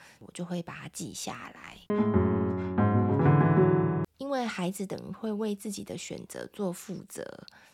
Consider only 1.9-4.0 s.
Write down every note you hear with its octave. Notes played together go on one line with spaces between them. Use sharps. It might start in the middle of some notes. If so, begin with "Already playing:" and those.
Already playing: G#3
A2
F#2
G#2
B2
C#3
E3
D3
E3
F#3